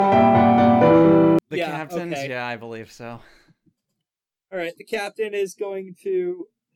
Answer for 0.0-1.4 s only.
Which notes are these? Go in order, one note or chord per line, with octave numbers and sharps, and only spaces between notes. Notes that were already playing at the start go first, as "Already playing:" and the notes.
Already playing: G3 G5 B5
A#2 E5 G5
A#2 D5 F#5
A#2 D5 F#5
E3 B4 D5
G3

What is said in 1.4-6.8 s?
The yeah, captains, okay. yeah, I believe so. All right, the captain is going to,